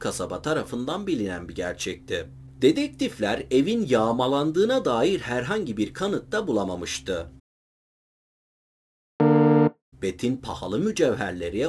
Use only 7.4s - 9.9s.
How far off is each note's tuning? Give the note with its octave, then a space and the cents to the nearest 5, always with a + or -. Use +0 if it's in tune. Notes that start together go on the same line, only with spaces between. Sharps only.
D3 +25 A#3 +0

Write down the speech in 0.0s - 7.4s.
kasaba tarafından bilinen bir gerçekti. Dedektifler evin yağmalandığına dair herhangi bir kanıt da bulamamıştı.